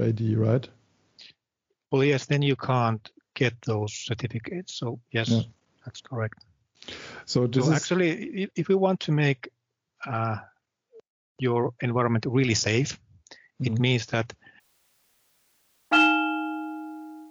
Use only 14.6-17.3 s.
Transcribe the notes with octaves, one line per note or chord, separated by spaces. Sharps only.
D#4 F5 G#5 F6 E7 G7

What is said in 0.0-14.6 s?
AD, right? Well, yes, then you can't get those certificates. So, yes, yeah. that's correct. So, so actually, if we want to make uh, your environment really safe, mm-hmm. it means that